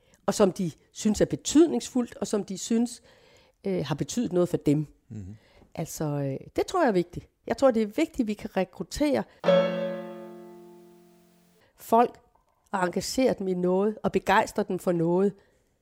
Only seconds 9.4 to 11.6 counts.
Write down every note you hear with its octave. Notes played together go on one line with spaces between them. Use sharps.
F3 A3 C#5